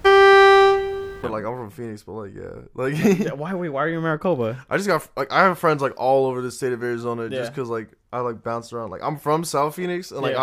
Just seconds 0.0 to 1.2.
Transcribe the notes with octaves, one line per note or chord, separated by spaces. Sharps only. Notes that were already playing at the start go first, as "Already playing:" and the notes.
G4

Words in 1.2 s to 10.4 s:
but like I'm from Phoenix, but like yeah, like Yeah, why? Wait, why are you in Maricopa? I just got like I have friends like all over the state of Arizona Yeah. just because like I like bounce around. Like I'm from South Phoenix and like Yeah.